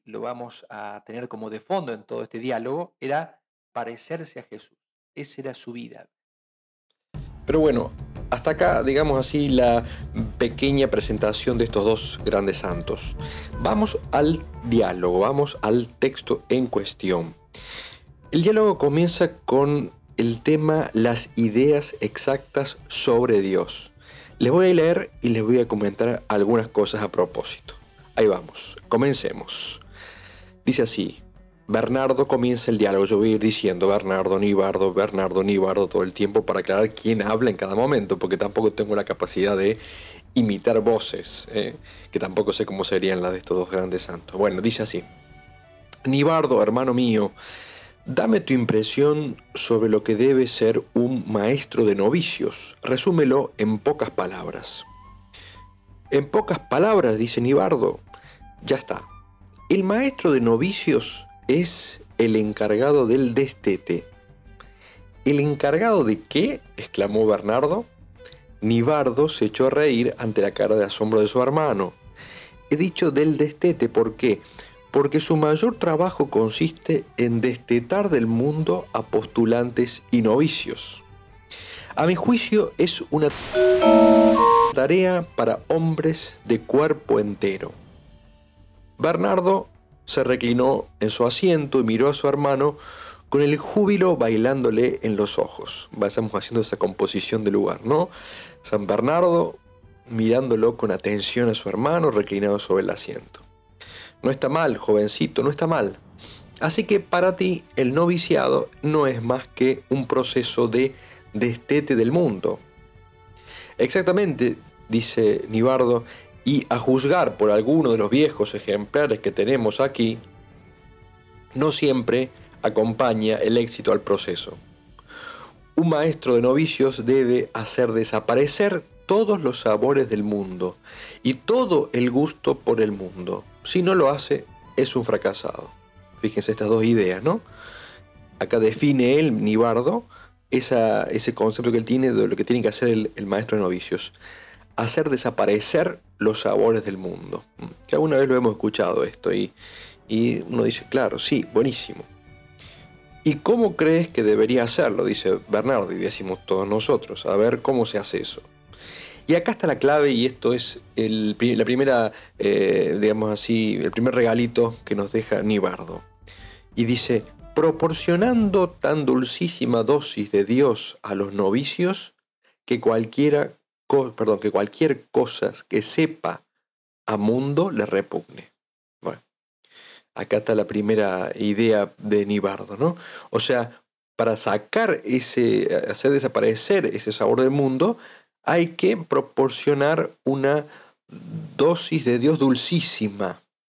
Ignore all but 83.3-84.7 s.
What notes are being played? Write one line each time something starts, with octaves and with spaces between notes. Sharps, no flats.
F#4 D#5
A3 A#3 E4 C#5 D#5 E5
A#4 A#5 C6 C#6